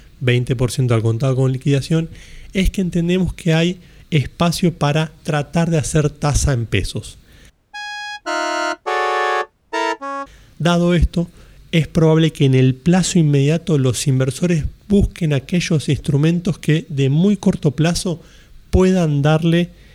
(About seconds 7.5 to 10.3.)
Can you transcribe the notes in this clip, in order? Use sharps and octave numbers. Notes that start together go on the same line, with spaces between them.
G#5
D#4 F4 E5 F6 F#6
F#4 G#4 A4 C#5 D5
E4 A4 A#4 A5 A#5
C#4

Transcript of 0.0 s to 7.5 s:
20% al contado con liquidación, es que entendemos que hay espacio para tratar de hacer tasa en pesos.